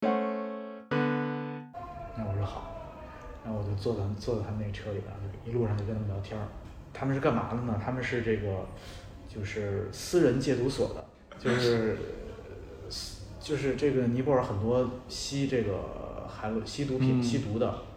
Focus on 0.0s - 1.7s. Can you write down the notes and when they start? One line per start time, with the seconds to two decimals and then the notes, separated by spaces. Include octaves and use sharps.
0.02 A3 C#4 C5 F#5
0.91 D3 B3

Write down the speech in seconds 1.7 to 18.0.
那我说好，然后我就坐在坐在他们那个车里边，就一路上就跟他们聊天儿。他们是干嘛的呢？他们是这个就是私人戒毒所的，就是就是这个尼泊尔很多吸这个海洛吸毒品、嗯吸毒的，